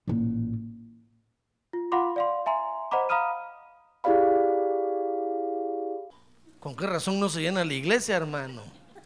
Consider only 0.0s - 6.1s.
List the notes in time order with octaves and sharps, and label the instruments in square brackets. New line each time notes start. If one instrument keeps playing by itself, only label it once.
[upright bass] A1 A#2
[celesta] F4
F4 F5 F#5 B5 C6 D6
D5 F5 C6
E5 G#5 A#5 C6
C5 D#5 F#5 A#5 B5 D6
F5 A#5 B5 D#6 F6 D#7
[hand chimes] E4 G4 G#4 D5 F5 B5